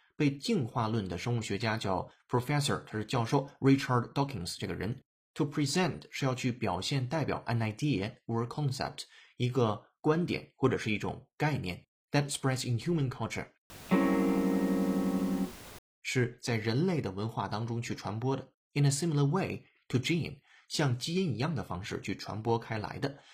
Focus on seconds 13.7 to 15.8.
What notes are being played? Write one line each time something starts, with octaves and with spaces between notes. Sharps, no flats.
F#3 G3 A#3 C4 C#4 E4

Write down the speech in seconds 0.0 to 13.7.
被进化论的生物学家叫 Professor，他是教授 Richard Dawkins 这个人。To present 是要去表现、代表 an idea or concept 一个观点或者是一种概念 that spreads in human culture